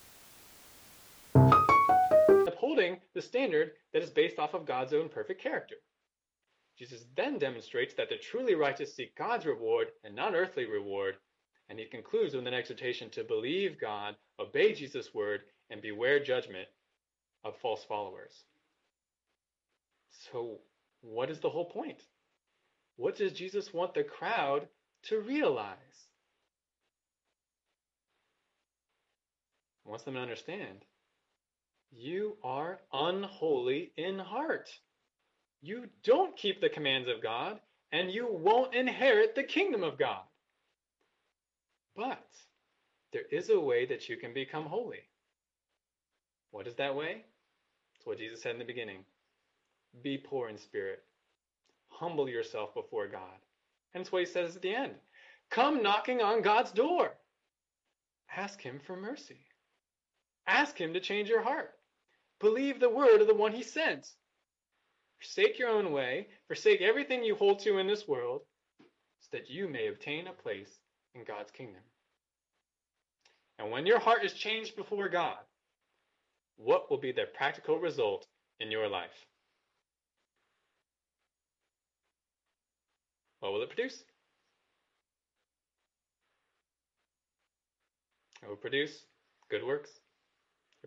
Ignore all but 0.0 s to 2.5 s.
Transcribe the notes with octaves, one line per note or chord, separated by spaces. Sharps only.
C2
D#6
C#6
F#5
D#5
G4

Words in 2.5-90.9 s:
upholding the standard that is based off of God's own perfect character. Jesus then demonstrates that the truly righteous seek God's reward and not earthly reward, and he concludes with an exhortation to believe God, obey Jesus' word, and beware judgment of false followers. So, what is the whole point? What does Jesus want the crowd to realize? He wants them to understand You are unholy in heart. You don't keep the commands of God, and you won't inherit the kingdom of God. But there is a way that you can become holy. What is that way? It's what Jesus said in the beginning be poor in spirit, humble yourself before God. And it's what he says at the end come knocking on God's door. Ask him for mercy. Ask him to change your heart. Believe the word of the one he sent. Forsake your own way, forsake everything you hold to in this world, so that you may obtain a place in God's kingdom. And when your heart is changed before God, what will be the practical result in your life? What will it produce? It will produce good works. It